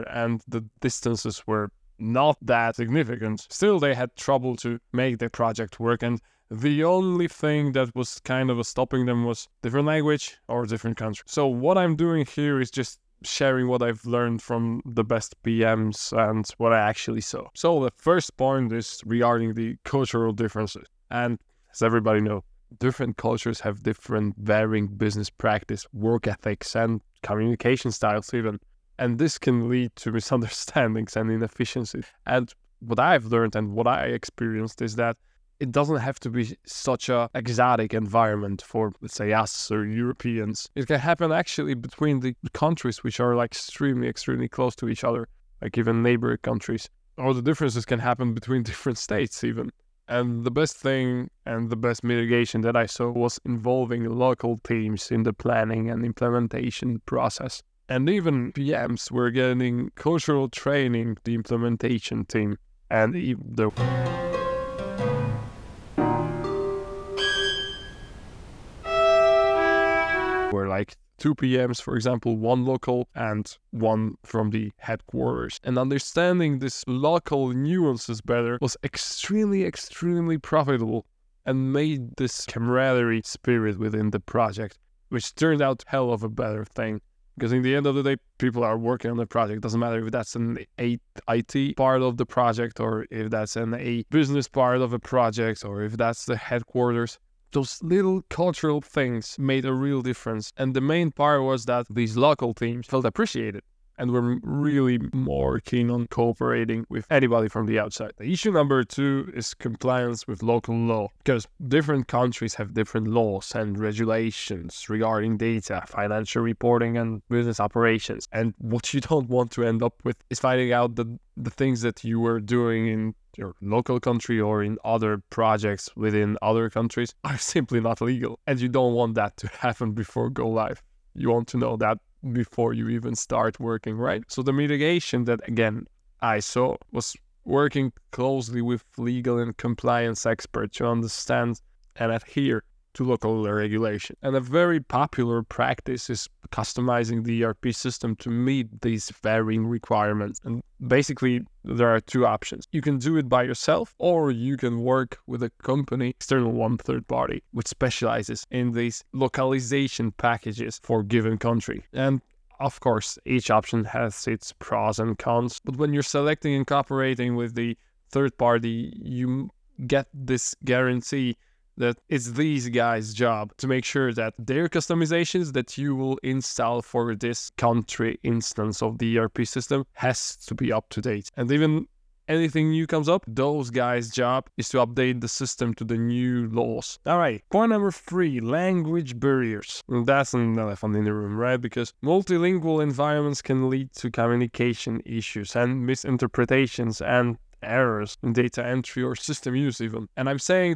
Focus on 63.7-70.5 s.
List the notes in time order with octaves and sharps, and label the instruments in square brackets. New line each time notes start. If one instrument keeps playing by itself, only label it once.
[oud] B2 F#3 C4
F3
C#4 C5
G3
A2 C#3 B3
[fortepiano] A#2 D#3 [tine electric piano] F#4 D5 F#5
[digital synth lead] G4
[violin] G6 G#6
[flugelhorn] G4 [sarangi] E5
[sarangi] E4
[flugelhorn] F#4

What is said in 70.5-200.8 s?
were like two PMs, for example, one local and one from the headquarters. And understanding these local nuances better was extremely, extremely profitable and made this camaraderie spirit within the project, which turned out hell of a better thing. Because in the end of the day, people are working on the project. Doesn't matter if that's an IT part of the project or if that's an A business part of a project or if that's the headquarters those little cultural things made a real difference. And the main part was that these local teams felt appreciated and we're really more keen on cooperating with anybody from the outside. The issue number two is compliance with local law, because different countries have different laws and regulations regarding data, financial reporting, and business operations. And what you don't want to end up with is finding out that the things that you were doing in your local country or in other projects within other countries are simply not legal. And you don't want that to happen before go live. You want to know that before you even start working, right? So the mitigation that again I saw was working closely with legal and compliance experts to understand and adhere to local regulation. And a very popular practice is customizing the ERP system to meet these varying requirements. And basically, there are two options. You can do it by yourself, or you can work with a company, external one, third party, which specializes in these localization packages for given country. And of course, each option has its pros and cons, but when you're selecting and cooperating with the third party, you get this guarantee that it's these guys' job to make sure that their customizations that you will install for this country instance of the ERP system has to be up to date. And even anything new comes up, those guys' job is to update the system to the new laws. All right, point number three language barriers. Mm, that's an elephant in the room, right? Because multilingual environments can lead to communication issues and misinterpretations and errors in data entry or system use even. And I'm saying